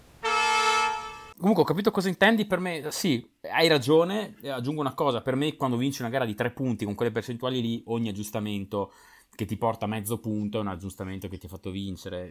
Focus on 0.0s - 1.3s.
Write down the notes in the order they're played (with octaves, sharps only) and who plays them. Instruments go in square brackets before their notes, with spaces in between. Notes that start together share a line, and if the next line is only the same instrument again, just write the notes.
[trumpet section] A#3 A4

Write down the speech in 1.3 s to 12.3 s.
Comunque ho capito cosa intendi. Per me, sì, hai ragione. Aggiungo una cosa: per me, quando vinci una gara di tre punti con quelle percentuali lì, ogni aggiustamento che ti porta a mezzo punto è un aggiustamento che ti ha fatto vincere.